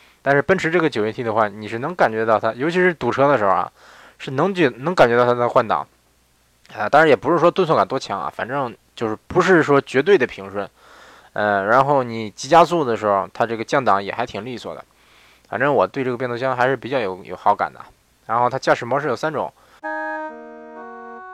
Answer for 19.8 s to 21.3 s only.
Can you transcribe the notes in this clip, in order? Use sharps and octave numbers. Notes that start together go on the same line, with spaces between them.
D#4 G#5
A#3
F#4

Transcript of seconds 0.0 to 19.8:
但是奔驰这个九 AT 的话，你是能感觉到它，尤其是堵车的时候啊，是能觉能感觉到它在换挡啊。当然也不是说顿挫感多强啊，反正就是不是说绝对的平顺。呃，然后你急加速的时候，它这个降档也还挺利索的。反正我对这个变速箱还是比较有有好感的。然后它驾驶模式有三种，